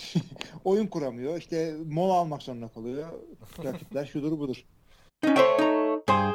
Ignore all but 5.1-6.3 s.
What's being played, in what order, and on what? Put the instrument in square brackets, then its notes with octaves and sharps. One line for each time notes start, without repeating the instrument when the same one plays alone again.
[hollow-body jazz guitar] C#4 D#4
[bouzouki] A3 C#5 [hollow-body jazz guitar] C5 E5 G5
[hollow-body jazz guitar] D#4 A#5
[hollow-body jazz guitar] G2 [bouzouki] G#4 C5 G5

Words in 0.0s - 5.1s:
oyun kuramıyor. İşte mola almak zorunda kalıyor. Rakipler şudur budur.